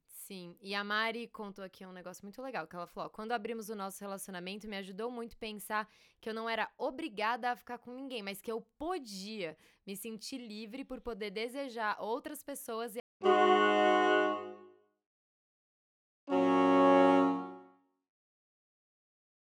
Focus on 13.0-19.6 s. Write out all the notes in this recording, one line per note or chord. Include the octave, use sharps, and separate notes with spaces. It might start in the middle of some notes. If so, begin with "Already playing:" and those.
G#2 G#3 F#4
A#2 F#3 C#4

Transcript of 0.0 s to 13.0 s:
Sim, e a Mari contou aqui um negócio muito legal, que ela falou, ó, quando abrimos o nosso relacionamento, me ajudou muito pensar que eu não era obrigada a ficar com ninguém, mas que eu podia me sentir livre por poder desejar outras pessoas e